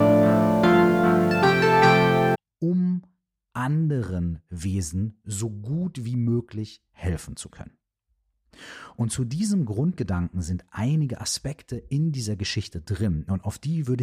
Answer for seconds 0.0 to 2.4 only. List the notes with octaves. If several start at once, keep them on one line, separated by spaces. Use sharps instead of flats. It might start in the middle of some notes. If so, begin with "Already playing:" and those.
Already playing: A2 F3 A3 D4 D5
A2 F3 A3
G2 D3 F3 A3 F4 F5
G2 D3 F3 A3
A5
C3 F3 A3 G4 G5
A4 A5
C3 F3 A3 G4 G5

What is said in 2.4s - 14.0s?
um anderen Wesen so gut wie möglich helfen zu können. Und zu diesem Grundgedanken sind einige Aspekte in dieser Geschichte drin und auf die würde